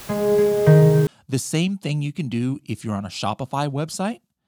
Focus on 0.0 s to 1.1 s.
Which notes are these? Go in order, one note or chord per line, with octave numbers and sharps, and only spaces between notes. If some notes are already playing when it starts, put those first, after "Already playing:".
G#3
G#3
D#3